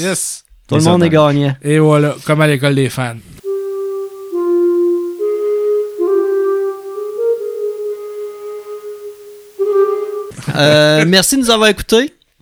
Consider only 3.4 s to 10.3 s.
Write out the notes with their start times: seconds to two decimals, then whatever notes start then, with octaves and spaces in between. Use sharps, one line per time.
3.44 G4
4.31 F4
5.19 G#4
5.98 F4
6.07 G4
6.95 G#4
7.17 A#4
7.39 G#4
7.61 G#4
7.83 G#4
9.59 G4
9.65 G#4
9.73 G4
9.87 G#4